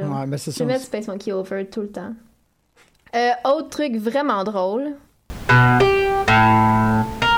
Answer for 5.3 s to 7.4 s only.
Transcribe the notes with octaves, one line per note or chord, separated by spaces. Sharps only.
B2
G4
A2
A#4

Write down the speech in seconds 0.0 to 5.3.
Ouais, ben c'est Je ça. vais mettre Space Monkey over tout le temps. Euh, autre truc vraiment drôle.